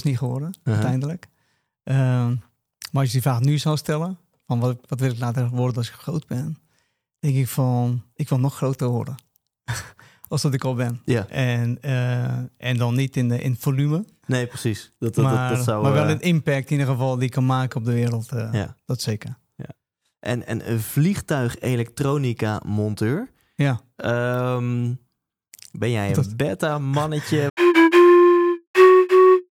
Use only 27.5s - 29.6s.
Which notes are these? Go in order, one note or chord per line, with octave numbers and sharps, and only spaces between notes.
F4
E4
F4
F#4
F#4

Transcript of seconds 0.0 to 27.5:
niet geworden, Uh-huh. uiteindelijk. Ehm, maar als je die vraag nu zou stellen, van wat, wat wil ik later worden als ik groot ben? Denk ik van, ik wil nog groter worden. als dat ik al ben. Ja. En, eh, en dan niet in, de, in volume, Nee, precies. Dat, dat, maar, dat, zou... maar wel eh, een impact in ieder geval die kan maken op de wereld. eh, ja. Dat zeker. En, en een vliegtuig elektronica monteur. Ja, Ehm, ben jij een beta-mannetje?